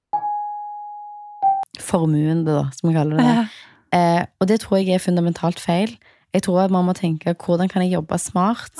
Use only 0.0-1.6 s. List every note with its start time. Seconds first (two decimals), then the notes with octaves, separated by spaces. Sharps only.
0.13 G#5
1.43 G5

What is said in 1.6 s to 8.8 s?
Formuende, da, som vi kaller det. Eh, og det tror jeg er fundamentalt feil. Jeg tror at man må tenke hvordan kan jeg jobbe smart?